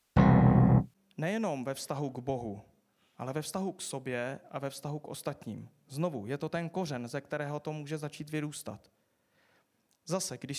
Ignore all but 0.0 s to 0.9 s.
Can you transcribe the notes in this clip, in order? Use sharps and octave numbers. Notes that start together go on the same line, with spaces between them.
E1 C2 B2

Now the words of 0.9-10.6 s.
nejenom ve vztahu k Bohu, ale ve vztahu k sobě a ve vztahu k ostatním. Znovu, je to ten kořen, ze kterého to může začít vyrůstat. Zase, když